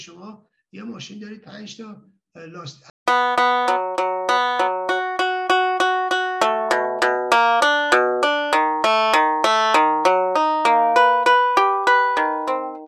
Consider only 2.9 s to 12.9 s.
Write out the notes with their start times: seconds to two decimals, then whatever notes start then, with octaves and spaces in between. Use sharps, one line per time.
3.08 B3
3.38 B3
3.68 F#3
3.98 F#3
4.29 B3
4.59 F#3
4.89 F#4
5.19 F#4
5.50 F#4
5.80 F#4
6.11 F#4
6.41 A3
6.71 B2
7.02 B2
7.32 A#3
7.62 D4
7.92 B2
8.23 D4
8.53 D#3
8.84 A3
9.13 D#3
9.44 A3
9.74 D#3
10.05 F#3
10.35 D#4
10.65 A#3
10.96 B4
11.26 B4
11.57 G4
11.87 B4
12.17 D#3
12.47 C4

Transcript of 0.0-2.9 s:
شما یه ماشین دارید پنج تا لاست...